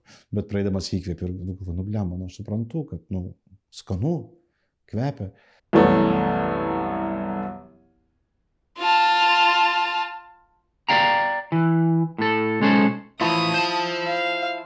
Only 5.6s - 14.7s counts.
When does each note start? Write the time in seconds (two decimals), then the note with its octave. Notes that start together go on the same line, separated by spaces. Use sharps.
5.73 C2 F#2 E3 F#3 A3 B3
8.78 F4 A5
10.89 D5 F5 G5 A#5
11.52 E3
12.18 A2 A4
12.60 B1 G#3 C#4 A4 C5
13.21 E3 F3 A3 E4 D#6
13.54 C5 A5
14.06 F5